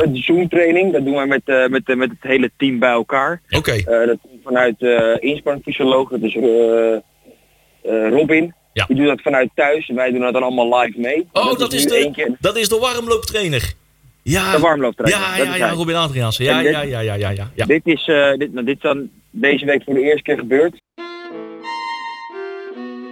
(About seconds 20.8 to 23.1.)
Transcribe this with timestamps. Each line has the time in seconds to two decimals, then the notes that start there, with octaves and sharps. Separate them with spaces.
20.98 F4
21.31 E3 A3
21.63 A#5 C6
22.31 F4 G4
22.74 B3 F#4